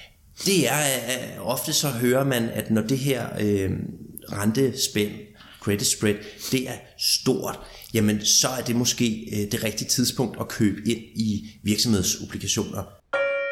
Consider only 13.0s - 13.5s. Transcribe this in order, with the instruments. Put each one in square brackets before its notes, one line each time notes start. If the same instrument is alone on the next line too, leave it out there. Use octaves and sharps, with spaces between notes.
[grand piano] C#5 [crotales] F6 A#6 D7